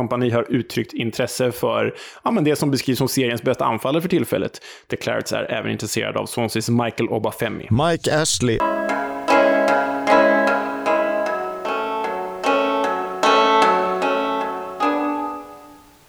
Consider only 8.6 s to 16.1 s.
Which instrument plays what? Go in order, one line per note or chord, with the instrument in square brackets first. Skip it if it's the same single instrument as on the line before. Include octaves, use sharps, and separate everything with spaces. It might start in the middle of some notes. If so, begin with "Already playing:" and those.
Already playing: [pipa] G#3 C#4 E4
C#3
G#3 C#4 E4
C#3
G#3 C#4 E4
C#3
G#3 C#4 E4
F#3
A3 C#4
F#3
A3 C#4
F#3
A3 C#4
F#3
A3 C#4
F#3
B3 D4 G#4